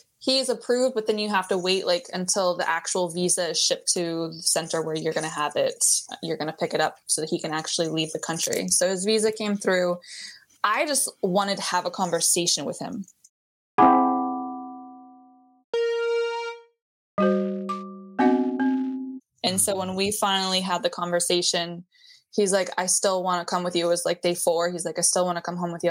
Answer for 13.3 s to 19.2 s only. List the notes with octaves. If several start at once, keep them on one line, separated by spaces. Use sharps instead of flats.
C4 E4 G#4 F#5 B5 D6
A#4
G3 F#4 C5
D6
B3 C4 D4 F#4 D#5 F#5
C4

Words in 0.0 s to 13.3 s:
he's approved but then you have to wait like until the actual visa is shipped to the center where you're going to have it you're going to pick it up so that he can actually leave the country so his visa came through i just wanted to have a conversation with him.